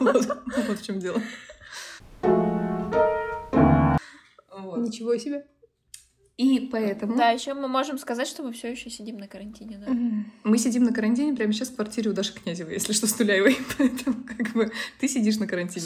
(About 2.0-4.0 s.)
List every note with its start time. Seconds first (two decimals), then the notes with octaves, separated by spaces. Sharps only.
2.23 F3 G#3 A3 F#4
2.92 A4 A#4 D#5
3.53 D#2 D3 E3 A3 C4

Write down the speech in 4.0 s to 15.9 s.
Ничего себе. И поэтому Да, еще мы можем сказать, что мы все еще сидим на карантине, да. мы сидим на карантине прямо сейчас в квартире у Даши Князевой, если что, с Туляевой. Поэтому как бы ты сидишь на карантине.